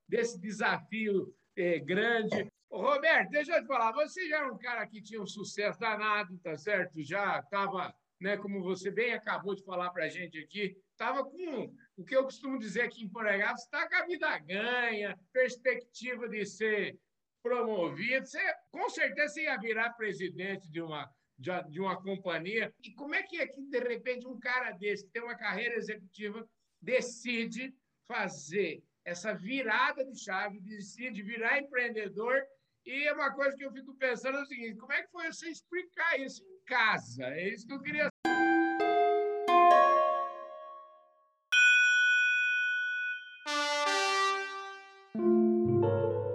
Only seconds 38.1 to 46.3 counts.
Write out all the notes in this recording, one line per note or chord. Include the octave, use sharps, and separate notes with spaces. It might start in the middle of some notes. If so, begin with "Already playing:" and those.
E4 G5
G#4 F5
F4
C#5 D#5
F#6 D#7 G7
D4
G4
A3 F4
G#2 C3 F4
A4 A#4 C#5 A5
B4